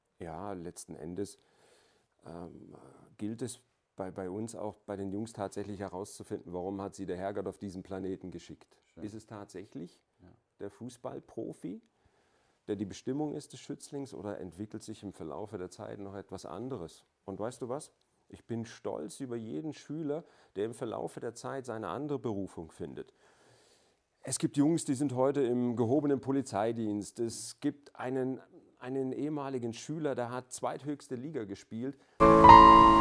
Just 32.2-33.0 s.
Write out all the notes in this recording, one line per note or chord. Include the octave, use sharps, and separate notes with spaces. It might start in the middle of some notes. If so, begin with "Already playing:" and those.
Already playing: E3 A3 C#4 C6 D6
B5
A#5 C6